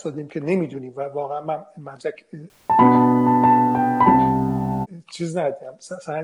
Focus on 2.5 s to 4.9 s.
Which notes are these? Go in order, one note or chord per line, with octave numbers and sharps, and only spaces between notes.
A5
B2 B3 D4 B5
A5
A5
A5
G5
B5
C2 C3 G3 A5